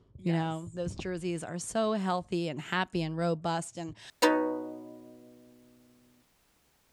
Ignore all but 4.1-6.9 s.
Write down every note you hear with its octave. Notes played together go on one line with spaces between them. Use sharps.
B2 D#4 B4 C#5